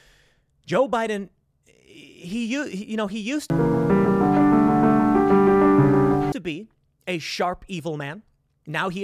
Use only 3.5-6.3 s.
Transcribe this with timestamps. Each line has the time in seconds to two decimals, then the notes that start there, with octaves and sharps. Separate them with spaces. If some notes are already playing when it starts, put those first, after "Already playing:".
Already playing: C#3 E3
3.59 A#3
3.73 E3
3.90 G3
4.05 G3
4.21 D3
4.36 D4
4.52 A3
4.68 D3
4.83 A3
4.99 D3
5.15 G4
5.30 G3
5.47 G4
5.61 D4
5.78 C#3
5.93 G4
6.10 D3